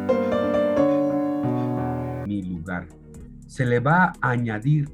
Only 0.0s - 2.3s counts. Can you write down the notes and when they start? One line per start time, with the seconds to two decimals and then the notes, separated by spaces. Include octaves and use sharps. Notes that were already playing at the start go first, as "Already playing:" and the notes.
Already playing: G2 B3
0.09 A#3 C5
0.32 D5
0.43 D4
0.54 D5
0.77 D3 C#5
1.10 D3
1.43 B2
1.77 E2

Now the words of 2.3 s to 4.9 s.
mi lugar. Se le va a añadir